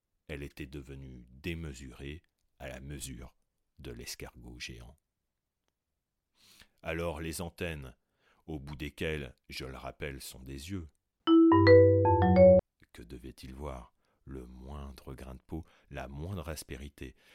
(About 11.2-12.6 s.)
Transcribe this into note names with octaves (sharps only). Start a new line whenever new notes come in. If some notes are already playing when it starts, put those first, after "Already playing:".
E4
G2
B4
F2
F#3
C#5